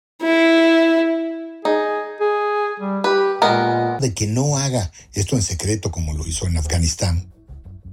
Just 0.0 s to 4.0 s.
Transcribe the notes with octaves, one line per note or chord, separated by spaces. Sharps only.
E4
D#4 G#4
G#4
G3
G4 B4
A#2 G#3 B3 A#4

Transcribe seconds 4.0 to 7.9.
de que no haga esto en secreto como lo hizo en Afganistán,